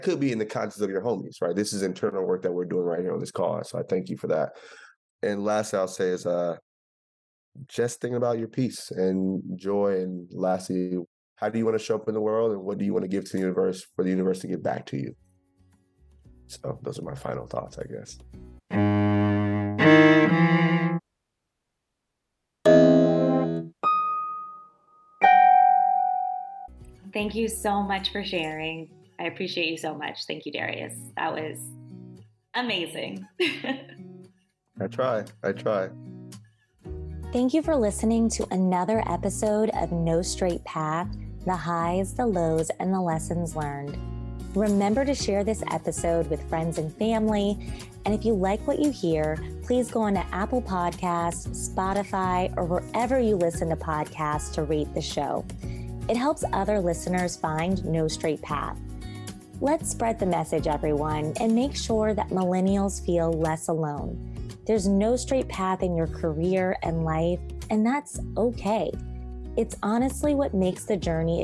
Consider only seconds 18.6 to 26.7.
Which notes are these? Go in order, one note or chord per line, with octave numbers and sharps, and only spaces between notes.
G#2
D#3 E4
E3 F3
E2 C4 D#5
D#6
F#5 G5 A#6 D7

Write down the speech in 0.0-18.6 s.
could be in the context of your homies, right? This is internal work that we're doing right here on this call. So I thank you for that. And last I'll say is uh just thinking about your peace and joy. And lastly, how do you want to show up in the world and what do you want to give to the universe for the universe to give back to you? So those are my final thoughts, I guess.